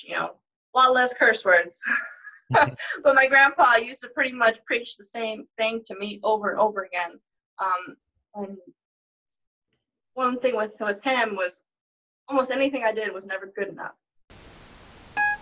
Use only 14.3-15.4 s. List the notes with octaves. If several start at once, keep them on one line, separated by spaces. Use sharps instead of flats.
G#5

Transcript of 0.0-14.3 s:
You know, a lot less curse words. but my grandpa used to pretty much preach the same thing to me over and over again. Um, and one thing with with him was almost anything I did was never good enough,